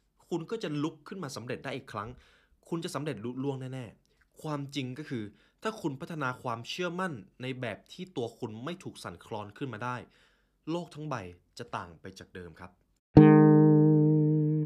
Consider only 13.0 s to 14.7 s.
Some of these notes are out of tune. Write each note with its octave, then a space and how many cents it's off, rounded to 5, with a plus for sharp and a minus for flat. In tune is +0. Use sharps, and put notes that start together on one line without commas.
D#3 -30 G#3 -10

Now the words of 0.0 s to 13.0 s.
คุณก็จะลุกขึ้นมาสำเร็จได้อีกครั้งคุณจะสำเร็จลุล่วงแน่ๆความจริงก็คือถ้าคุณพัฒนาความเชื่อมั่นในแบบที่ตัวคุณไม่ถูกสั่นคลอนขึ้นมาได้โลกทั้งใบจะต่างไปจากเดิมครับ